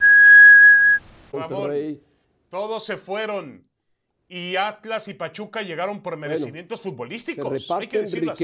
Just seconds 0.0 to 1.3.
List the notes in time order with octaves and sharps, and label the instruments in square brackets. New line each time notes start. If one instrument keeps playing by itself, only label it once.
[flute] G#6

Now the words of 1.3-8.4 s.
Ramón. Monterrey. Todos se fueron. Y Atlas y Pachuca llegaron por merecimientos Se futbolísticos. Hay que reparten decirlo así.